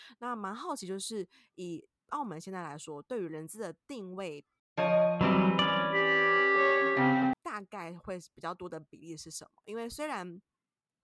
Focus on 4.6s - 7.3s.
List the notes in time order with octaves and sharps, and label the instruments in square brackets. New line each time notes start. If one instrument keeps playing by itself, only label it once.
[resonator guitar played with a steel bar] F3 C#5 D#5
[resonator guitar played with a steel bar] E3 C4 B4 [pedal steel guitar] F#3 G3
[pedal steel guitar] C#4 D5
[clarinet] G4
[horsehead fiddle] C#5
[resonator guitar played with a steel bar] C#3 [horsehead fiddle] C4